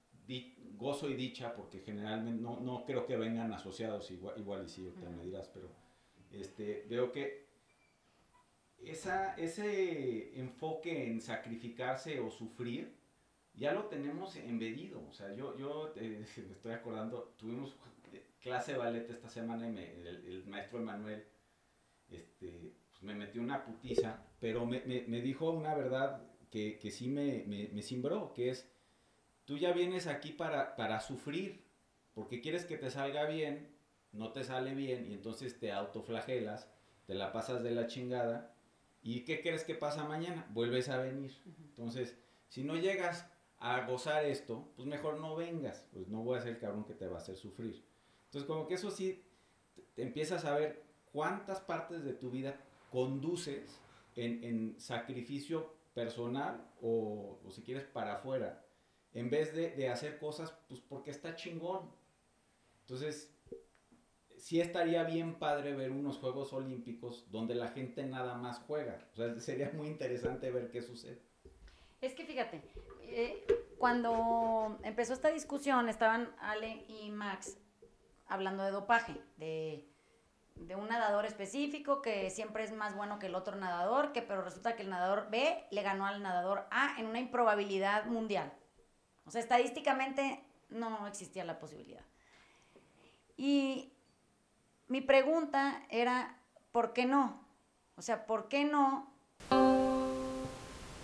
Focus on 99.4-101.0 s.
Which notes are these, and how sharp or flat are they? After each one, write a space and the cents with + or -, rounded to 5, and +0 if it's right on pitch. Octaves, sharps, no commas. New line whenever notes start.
C4 +0 G4 +0 D5 -30